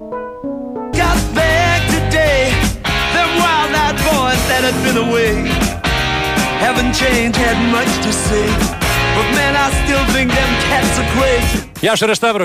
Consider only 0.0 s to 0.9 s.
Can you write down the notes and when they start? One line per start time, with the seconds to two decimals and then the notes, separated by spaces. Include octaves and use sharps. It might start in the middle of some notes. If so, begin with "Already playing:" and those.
Already playing: A3 D#4
0.12 B4
0.44 B3 C#4
0.76 A4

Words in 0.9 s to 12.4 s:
got back today? Them wild-eyed boys that had been away haven't changed, had much to say. Γεια σου, Ρε Σταύρο.